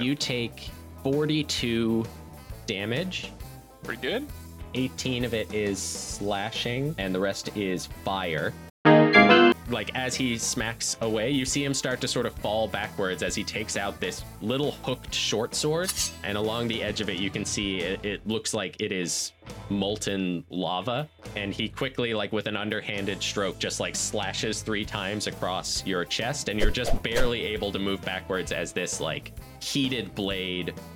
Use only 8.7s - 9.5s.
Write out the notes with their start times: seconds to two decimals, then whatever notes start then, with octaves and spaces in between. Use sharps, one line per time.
8.85 D#3 A#3 D#4 G#4
9.13 C2 G#2 F5 D6 G#6 C7
9.29 B3 F4 E6 F#6 G6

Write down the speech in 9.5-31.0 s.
Like as he smacks away, you see him start to sort of fall backwards as he takes out this little hooked short sword, and along the edge of it, you can see it, it looks like it is molten lava. And he quickly, like with an underhanded stroke, just like slashes three times across your chest, and you're just barely able to move backwards as this like heated blade